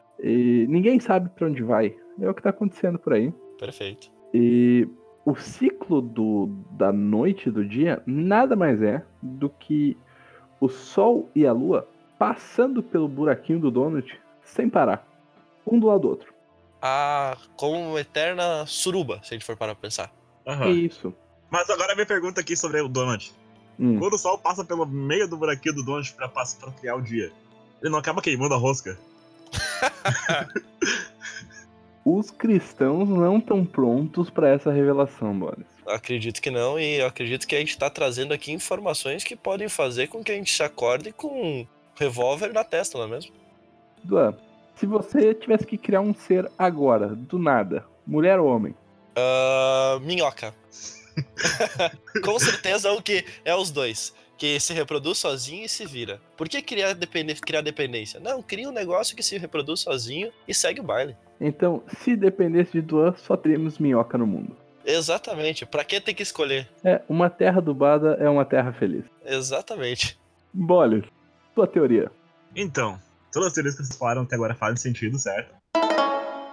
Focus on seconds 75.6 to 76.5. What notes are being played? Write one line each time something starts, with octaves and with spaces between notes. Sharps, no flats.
E4
A4
D#5
C#4